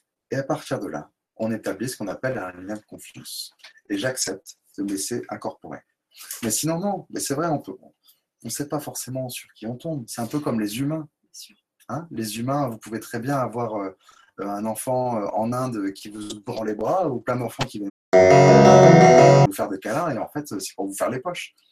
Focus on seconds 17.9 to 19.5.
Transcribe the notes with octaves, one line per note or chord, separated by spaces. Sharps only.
F#2
C#3
C#2
F#3
E2
B2
C#3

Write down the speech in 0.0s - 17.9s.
Et à partir de là, on établit ce qu'on appelle un lien de confiance. Et j'accepte de me laisser incorporer. Mais sinon, non. Mais c'est vrai, on peut, on ne sait pas forcément sur qui on tombe. C'est un peu comme les humains. Hein. les humains, vous pouvez très bien avoir euh, un enfant euh, en Inde qui vous prend les bras ou plein d'enfants qui viennent